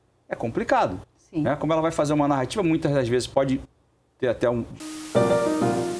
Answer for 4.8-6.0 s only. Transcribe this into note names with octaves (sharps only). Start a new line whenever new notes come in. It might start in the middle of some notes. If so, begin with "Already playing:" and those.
Already playing: D#4
C2 A#2 F3 A#4 D5
A#4 D5
D#4
C2 A#2 F3 F4
F4